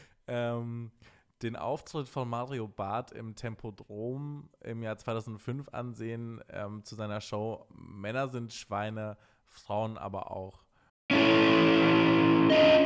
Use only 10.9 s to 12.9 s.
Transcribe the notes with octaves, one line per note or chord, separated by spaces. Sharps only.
C#4 E4 A4
D4 F4 D#5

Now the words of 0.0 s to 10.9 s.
ähm, den Auftritt von Mario Barth im Tempodrom im Jahr 2005 ansehen ähm, zu seiner Show Männer sind Schweine, Frauen aber auch.